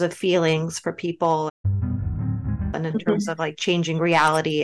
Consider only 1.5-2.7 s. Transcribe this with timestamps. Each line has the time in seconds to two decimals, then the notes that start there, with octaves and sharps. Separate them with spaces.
1.65 G2
1.81 F2 B2 G3 B3
1.98 G1 D#2
2.17 A2 D3 F#3 C4
2.44 D2 G#2 G#3
2.58 G1 D#2 G3